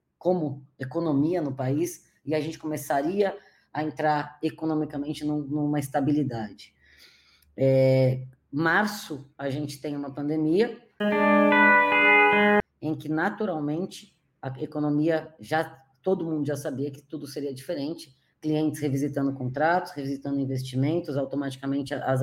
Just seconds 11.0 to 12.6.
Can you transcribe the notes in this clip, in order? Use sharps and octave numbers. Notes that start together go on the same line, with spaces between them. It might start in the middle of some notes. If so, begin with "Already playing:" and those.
Already playing: G#3 G#4
D4
B4
G#4
G#3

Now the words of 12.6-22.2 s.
em que, naturalmente, a economia já, todo mundo já sabia que tudo seria diferente, clientes revisitando contratos, revisitando investimentos, automaticamente as